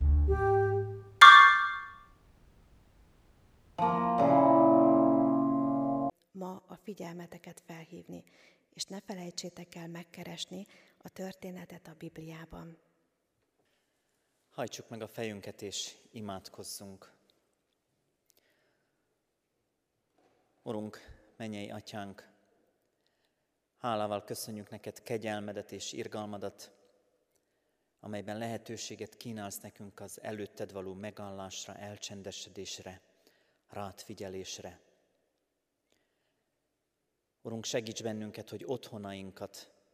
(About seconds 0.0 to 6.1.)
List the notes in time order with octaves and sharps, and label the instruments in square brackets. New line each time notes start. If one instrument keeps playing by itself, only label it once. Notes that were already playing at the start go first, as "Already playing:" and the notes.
[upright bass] D2
[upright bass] G#2 [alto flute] G4
[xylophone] C#6 D6 F6 G6 A6 C7
[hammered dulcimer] F3 A#3
A#2 C#3 E4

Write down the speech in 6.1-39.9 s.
ma a figyelmeteket felhívni, és ne felejtsétek el megkeresni a történetet a Bibliában. Hajtsuk meg a fejünket és imádkozzunk. Urunk, mennyei atyánk, hálával köszönjük neked kegyelmedet és irgalmadat, amelyben lehetőséget kínálsz nekünk az előtted való megállásra, elcsendesedésre, rád figyelésre. Urunk, segíts bennünket, hogy otthonainkat